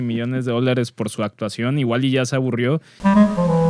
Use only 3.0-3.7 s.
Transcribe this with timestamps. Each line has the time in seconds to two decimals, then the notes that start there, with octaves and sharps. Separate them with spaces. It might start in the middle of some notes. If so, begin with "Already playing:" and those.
3.04 G3
3.15 G#3
3.37 F3
3.48 E3